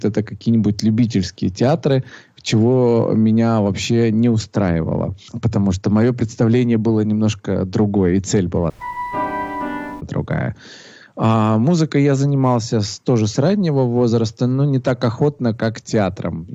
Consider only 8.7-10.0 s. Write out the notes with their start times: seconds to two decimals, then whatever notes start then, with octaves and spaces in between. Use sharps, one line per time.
8.81 A#5 B5
9.13 F2 G#2 D4 D#4 F#4 G4
9.60 D#3 F#3 G3 B3 C#4 D4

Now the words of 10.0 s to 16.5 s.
другая. А музыкой я занимался с, тоже с раннего возраста, но не так охотно, как театром.